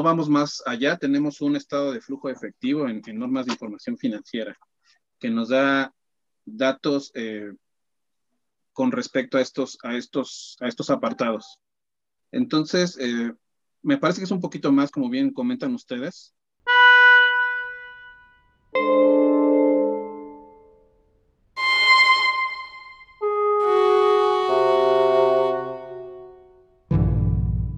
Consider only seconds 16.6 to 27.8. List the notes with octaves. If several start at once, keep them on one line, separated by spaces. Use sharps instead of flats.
B4
G#3 D4 A4 C5
C6
G#4
F#4
C3
A#1 G2 D3 E3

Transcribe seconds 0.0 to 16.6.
vamos más allá, tenemos un estado de flujo efectivo en, normas de información financiera que nos da datos eh, con respecto a estos, a estos, a estos apartados. Entonces, eh, me parece que es un poquito más, como bien comentan ustedes,